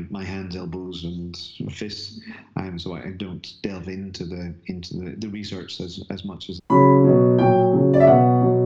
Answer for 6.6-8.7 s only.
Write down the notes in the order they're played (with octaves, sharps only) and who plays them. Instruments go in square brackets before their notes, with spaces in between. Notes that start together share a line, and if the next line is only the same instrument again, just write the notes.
[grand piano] C#3 F#3 B5
B2 F#3
A#2 F#3 G5
C#3 F#3
D5
E5
B2 F#3 F#5
B2 F#3